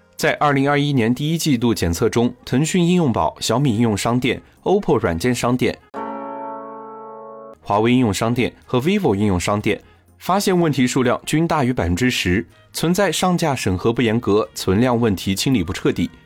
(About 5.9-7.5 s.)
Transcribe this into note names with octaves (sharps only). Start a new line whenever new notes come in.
C#3 A3 A#4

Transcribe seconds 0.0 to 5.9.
在二零二一年第一季度检测中，腾讯应用宝、小米应用商店、OPPO 软件商店。